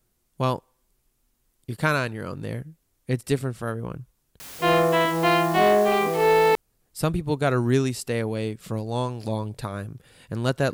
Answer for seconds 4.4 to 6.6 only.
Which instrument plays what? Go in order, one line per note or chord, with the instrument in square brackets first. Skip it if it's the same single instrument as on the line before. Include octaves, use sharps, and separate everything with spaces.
[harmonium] E3 [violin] F4
[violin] E4
[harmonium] E3
[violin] F4
[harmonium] G#3 [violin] F#4
[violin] G4
[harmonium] E3
[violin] A4